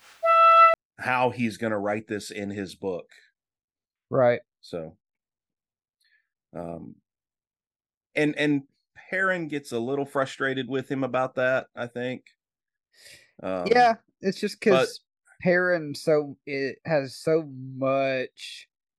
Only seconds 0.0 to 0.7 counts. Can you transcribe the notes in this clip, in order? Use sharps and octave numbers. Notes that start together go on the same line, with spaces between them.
E5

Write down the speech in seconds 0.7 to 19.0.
how he's going to write this in his book. Right. So, um, and and Perrin gets a little frustrated with him about that. I think. Um, yeah, it's just because Perrin so it has so much